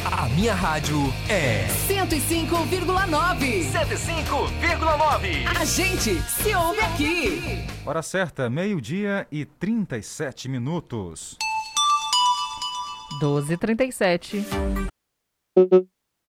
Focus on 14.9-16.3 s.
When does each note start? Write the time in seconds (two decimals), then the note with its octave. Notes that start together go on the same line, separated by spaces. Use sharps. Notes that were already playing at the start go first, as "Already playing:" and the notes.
15.57 F#3
15.72 F#3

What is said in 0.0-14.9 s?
A minha rádio é 105,9. 105,9. A gente se ouve aqui. Hora certa, meio-dia e 37 minutos. 12h37.